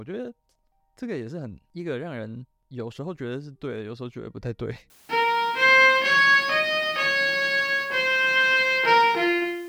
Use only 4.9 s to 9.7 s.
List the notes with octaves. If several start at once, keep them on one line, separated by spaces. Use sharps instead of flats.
A#4
C5
C#5
D#5
C#5
C5
A#4
F4